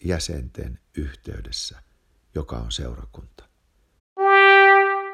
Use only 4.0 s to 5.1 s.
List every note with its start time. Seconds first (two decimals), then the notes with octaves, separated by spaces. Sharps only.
4.19 G4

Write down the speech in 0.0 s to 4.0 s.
jäsenten yhteydessä, joka on seurakunta.